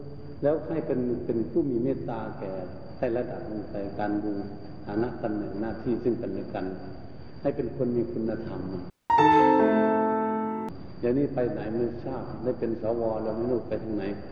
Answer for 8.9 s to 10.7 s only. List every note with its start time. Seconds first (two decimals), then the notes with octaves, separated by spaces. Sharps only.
9.10 A#5
9.18 D#3 A4 A5
9.39 C4
9.59 A3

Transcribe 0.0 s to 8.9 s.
แล้วให้เป็นเป็นผู้มีเมตตาแก่ให้ระดับลงไปการดูานะตำแหน่งหน้าที่ซึ่งกันและกันให้เป็นคนมีคุณธรรม